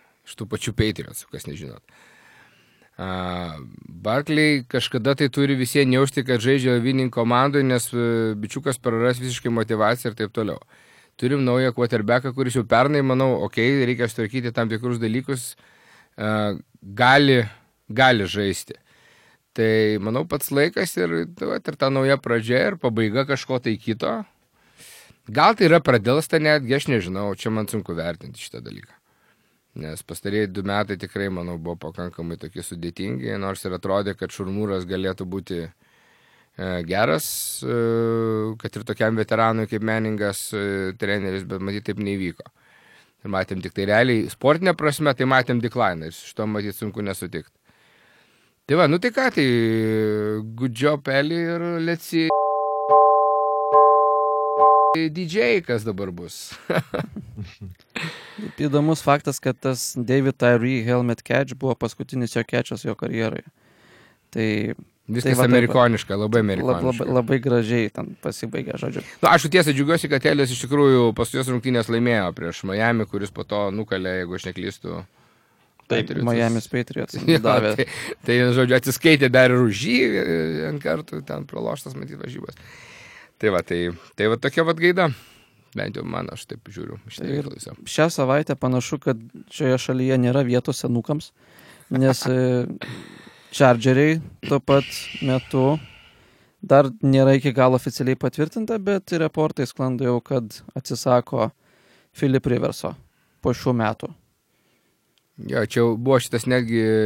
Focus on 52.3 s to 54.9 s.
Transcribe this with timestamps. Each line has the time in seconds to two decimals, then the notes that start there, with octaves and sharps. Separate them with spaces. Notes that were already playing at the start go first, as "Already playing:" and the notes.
Already playing: A4 D5 G5 C6
52.89 A4 D5 G5 C6
53.72 A4 D5 G5 C6
54.57 A4 D5 G5 C6